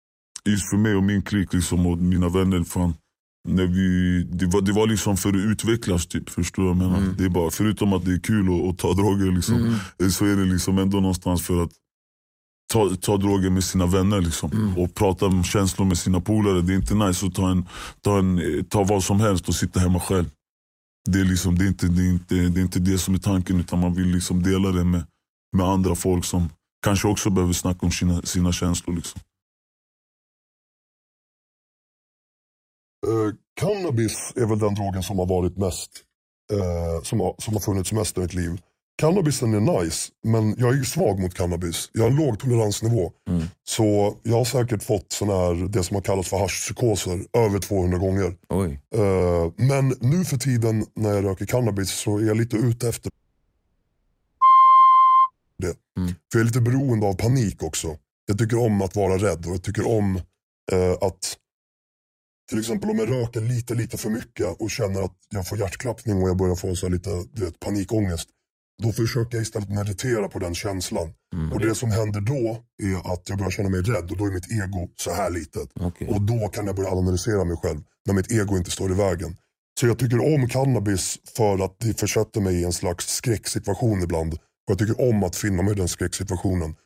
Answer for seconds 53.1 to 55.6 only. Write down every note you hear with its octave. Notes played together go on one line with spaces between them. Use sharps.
C6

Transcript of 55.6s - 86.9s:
det. För jag är lite beroende av panik också. Jag tycker om att vara rädd och jag tycker om eh, att till exempel om jag röker lite, lite för mycket och känner att jag får hjärtklappning och jag börjar få så lite du vet, panikångest. Då försöker jag istället meditera på den känslan. Och det som händer då är att jag börjar känna mig rädd och då är mitt ego så här litet. Och då kan jag börja analysera mig själv när mitt ego inte står i vägen. Så jag tycker om cannabis för att det försätter mig i en slags skräcksituation ibland. Och jag tycker om att finna mig i den skräcksituationen.